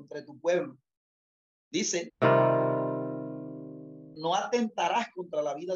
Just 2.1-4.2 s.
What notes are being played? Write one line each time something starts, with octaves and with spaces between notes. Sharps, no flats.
C3 D#3 G3 F4